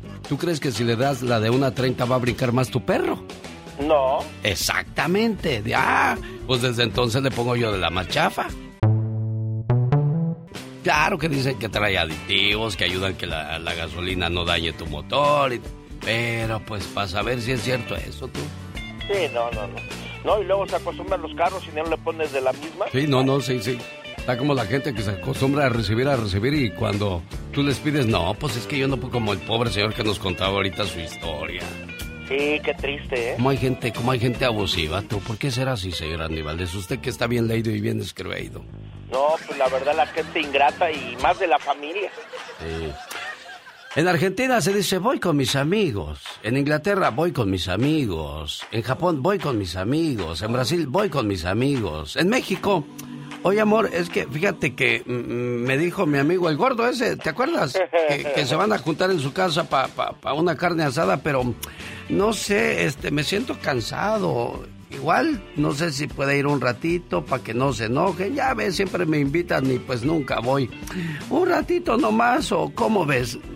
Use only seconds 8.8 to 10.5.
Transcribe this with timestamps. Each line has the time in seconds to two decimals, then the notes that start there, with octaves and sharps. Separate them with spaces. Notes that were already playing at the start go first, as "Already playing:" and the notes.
8.83 A2
9.70 B2
9.92 D3
10.13 E3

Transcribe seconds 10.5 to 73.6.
Claro que dicen que trae aditivos, que ayudan que la, la gasolina no dañe tu motor. y- pero pues para saber si es cierto eso tú. Sí, no, no, no. No, y luego se acostumbran los carros y no le pones de la misma. Sí, no, no, sí, sí. Está como la gente que se acostumbra a recibir, a recibir y cuando tú les pides, no, pues es que yo no puedo como el pobre señor que nos contaba ahorita su historia. Sí, qué triste, ¿eh? ¿Cómo hay gente, cómo hay gente abusiva, tú? ¿Por qué será así, señor Andy Valdés? Usted que está bien leído y bien escribido. No, pues la verdad la gente ingrata y más de la familia. Sí. En Argentina se dice voy con mis amigos. En Inglaterra voy con mis amigos. En Japón voy con mis amigos. En Brasil voy con mis amigos. En México, oye amor, es que fíjate que mm, mm, me dijo mi amigo el gordo ese, ¿te acuerdas? Que, que se van a juntar en su casa para una carne asada, pero no sé, este, me siento cansado. Igual, no sé si puede ir un ratito para que no se enojen. Ya ves, siempre me invitan y pues nunca voy. Un ratito nomás, o cómo ves.